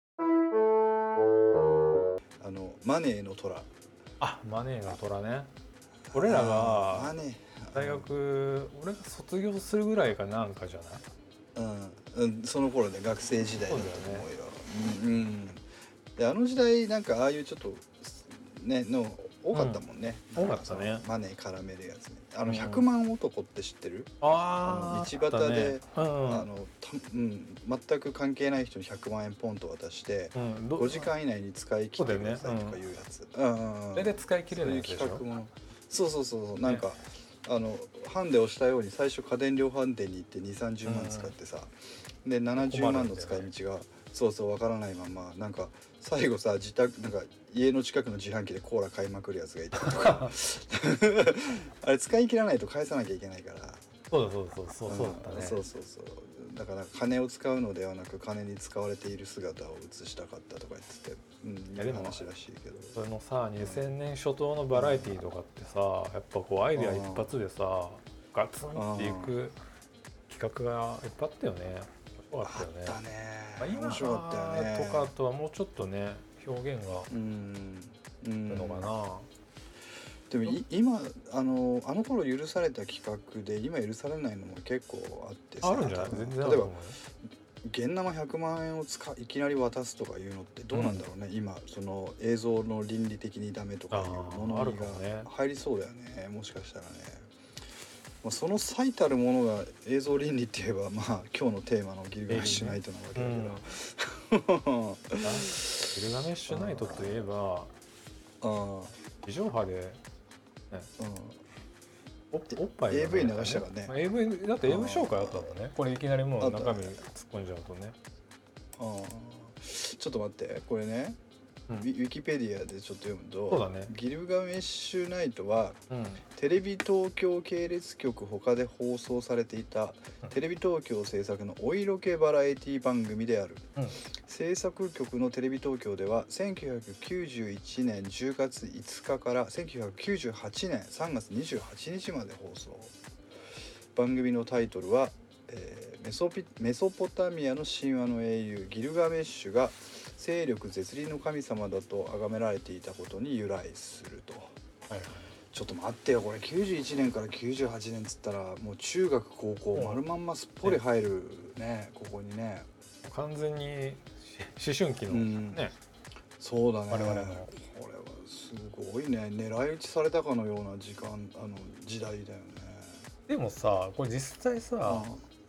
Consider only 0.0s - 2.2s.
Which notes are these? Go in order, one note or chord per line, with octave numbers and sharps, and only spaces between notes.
E4
A3
A2
D#2
F#2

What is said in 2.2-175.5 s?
あのマネーの虎。あマネーの虎ね。俺らが大学俺が卒業するぐらいかなんかじゃない？うん、うん、その頃ね学生時代だと思うよ。うん、うん、であの時代なんかああいうちょっとねの多かったもんね、うん。多かったね。マネー絡めるやつね。あのうん。100万男って知ってる、ああの道端であのたうん、全く関係ない人に100万円ポンと渡して、うん。ど5時間以内に使い切ってくださいとかいうやつ。それで使い切れないでしょ？いう企画も。そうそうそうそう。なんか、あのハンデをしたように最初家電量販店に行って2 3 0万使ってさ、で70万の使い道が そうそうわからないままなんか最後さ自宅なんか家の近くの自販機でコーラ買いまくるやつがいたりとかあれ使い切らないと返さなきゃいけないから。そうだそうだそうだそうそうだったね。んそうそうそう。だから金を使うのではなく金に使われている姿を映したかったとか言ってて。うんいやでも話らしいけど。それのさ2000年初頭のバラエティーとかってさ やっぱこうアイデア一発でさガツンっていく企画がいっぱいあったよね面白かったよね。あったね。まあ今面白かったよね。とかとはもうちょっとね表現がうん。うん。のかな、でもい今あのあの頃許された企画で今許されないのも結構あってさ。あるんじゃない？全然あ例えばると思うよ。現生100万円を使いきなり渡すとかいうのってどうなんだろうね、今その映像の倫理的にダメとかいう もね。が入りそうだよね。もしかしたらね、まあ、その最たるものが映像倫理って言えばまあ今日のテーマのギルガメッシュナイトなわけだけど、うん。ギルガメッシュナイトといえばあ地上波で、ね、あうん。おおっぱいが AV 流したからね。まあ AV だって AV 紹介あったんだね。これいきなりもう中身突っ込んじゃうとね。あーちょっと待ってこれね、うんウィキペディアでちょっと読むとそうだね。ギルガメッシュナイトはうん。テレビ東京系列局他で放送されていたうん。テレビ東京制作のお色気バラエティ番組である。うん。制作局のテレビ東京では1991年10月5日から1998年3月28日まで放送。番組のタイトルは、えーメソピメソポタミアの神話の英雄ギルガメッシュが勢力絶倫の神様だと崇められていたことに由来すると。はいはい。ちょっと待ってよこれ。91年から98年っつったらもう中学高校うん。丸まんますっぽり入るねここにね。完全にし思春期のうん。ね、そうだね。我々の。これはすごいね。狙い撃ちされたかのような時間あの時代だよね。でもさこれ実際さあ